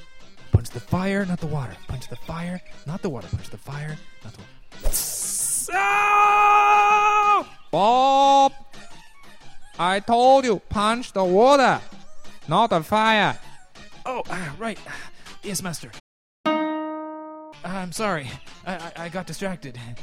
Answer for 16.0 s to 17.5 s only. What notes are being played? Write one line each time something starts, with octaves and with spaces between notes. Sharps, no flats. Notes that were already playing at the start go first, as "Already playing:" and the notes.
D#4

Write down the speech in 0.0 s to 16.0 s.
Punch the fire, not the water. Punch the fire, not the water. Punch the fire, not the water. Bob! I told you, punch the water, not the fire. Oh, ah, right. Yes, master.